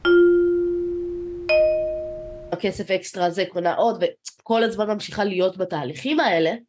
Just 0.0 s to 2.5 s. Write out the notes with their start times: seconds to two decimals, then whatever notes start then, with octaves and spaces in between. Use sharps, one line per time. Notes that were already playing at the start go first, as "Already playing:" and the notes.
0.05 F4
1.49 D#5